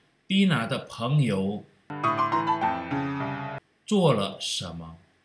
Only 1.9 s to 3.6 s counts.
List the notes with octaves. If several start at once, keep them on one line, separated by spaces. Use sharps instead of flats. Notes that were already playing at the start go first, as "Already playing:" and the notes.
Already playing: G2 D3
A2 C#6 D#6
C6 D6
E3 A#5 C6
A5 B5
F2 G5 A5
C#3
C2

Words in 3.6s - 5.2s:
做了什么？